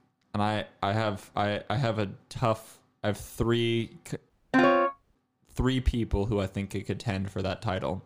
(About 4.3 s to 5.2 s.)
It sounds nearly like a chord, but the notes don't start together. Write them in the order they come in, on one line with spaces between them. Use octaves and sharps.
C4 F4 C#5